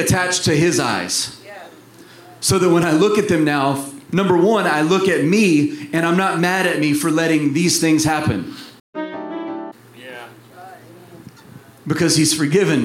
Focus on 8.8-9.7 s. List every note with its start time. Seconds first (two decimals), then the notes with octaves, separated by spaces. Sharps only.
8.95 F#3 D#4
9.12 A3 D4 G4
9.30 F#3 E4
9.47 A3 D4 G4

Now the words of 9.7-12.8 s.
Yeah. because He's forgiven